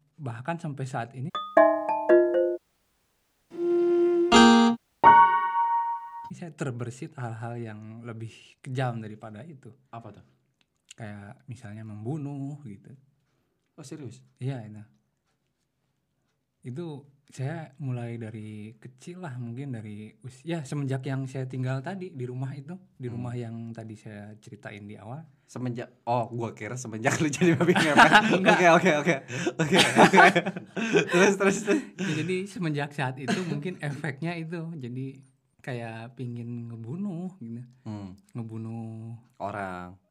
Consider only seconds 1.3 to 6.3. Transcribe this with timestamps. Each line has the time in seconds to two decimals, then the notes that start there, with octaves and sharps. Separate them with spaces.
1.35 D#6
1.57 D#4 D#5 E5 G#5 C6
1.89 A5
2.09 F4 B4 D#5
2.34 C5
3.55 F4
4.32 A#3 G#4 G5
5.04 A#5 C#6 F#6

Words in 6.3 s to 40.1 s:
saya terbersit hal-hal yang lebih kejam daripada itu. Apa tuh? Kayak misalnya membunuh gitu. Oh serius? Iya itu. Itu saya mulai dari kecil lah mungkin dari usia semenjak yang saya tinggal tadi di rumah itu di rumah yang tadi saya ceritain di awal. Semenjak oh gua kira semenjak lu jadi babi ngepet. Oke oke oke. Oke oke. Terus terus terus. Ya, jadi semenjak saat itu mungkin efeknya itu jadi kayak pingin ngebunuh gitu Hmm, ngebunuh orang.